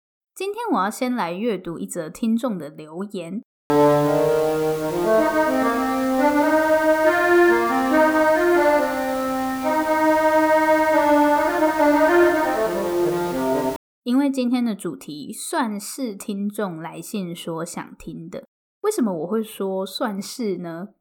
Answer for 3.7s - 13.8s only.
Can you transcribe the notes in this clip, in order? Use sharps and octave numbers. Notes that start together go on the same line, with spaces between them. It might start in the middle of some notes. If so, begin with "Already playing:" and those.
Already playing: D3
D#3
D#3
F3
A3
D#4
D#4
C4
A#3
C4
D4
D4
D#4
F4
A#3
C4
D#4
D#4
F4
D4
C4
D#4
D#4
D4
D#4
F4
D#4
D4
D#4
F4
D#4
D#4
C4
A3
F3
G3
F3
D#3
F3
C3
D3
C3